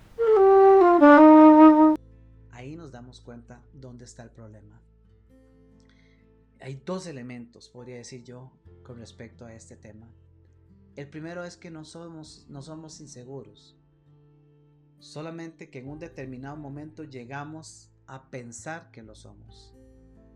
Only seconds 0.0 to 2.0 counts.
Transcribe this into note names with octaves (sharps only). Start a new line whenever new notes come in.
A#4
A4
G4
F4
D4
D#4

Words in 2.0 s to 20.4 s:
ahí nos damos cuenta dónde está el problema. Hay dos elementos, podría decir yo, con respecto a este tema. El primero es que no somos, no somos inseguros, solamente que en un determinado momento llegamos a pensar que lo somos.